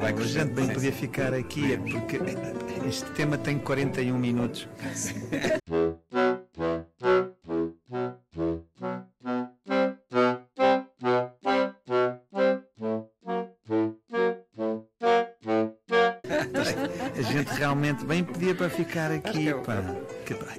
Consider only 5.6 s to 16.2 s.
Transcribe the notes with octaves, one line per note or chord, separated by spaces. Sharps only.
E2
B2 F#3
E2
B2 F#3
E2
B2 F#3
E2
B2 F#3
B2
G3 C4
B2
G3 C4
B2
G3 C4
B2
G3 C4
A2
F#3 A#3
A2
F#3 A#3
A2
F#3 A#3
A2
F#3 A#3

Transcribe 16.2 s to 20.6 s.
A gente realmente bem podia para ficar aqui, é pá. Que, pá,